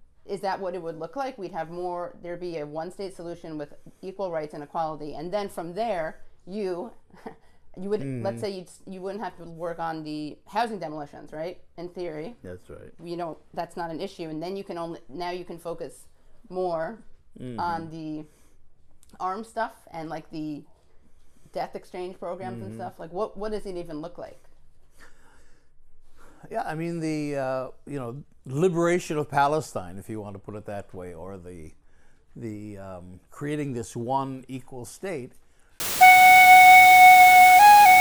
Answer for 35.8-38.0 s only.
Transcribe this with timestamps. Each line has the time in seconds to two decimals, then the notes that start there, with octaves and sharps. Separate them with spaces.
36.01 F#5
37.59 G#5
37.86 F#5